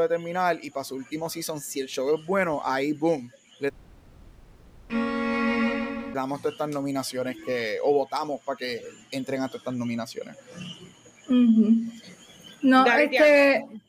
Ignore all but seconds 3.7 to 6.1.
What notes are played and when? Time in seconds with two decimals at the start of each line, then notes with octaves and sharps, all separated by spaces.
4.90 A#3 C#4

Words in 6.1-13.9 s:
damos todas estas nominaciones que, o votamos para que entren a todas estas nominaciones. No, este,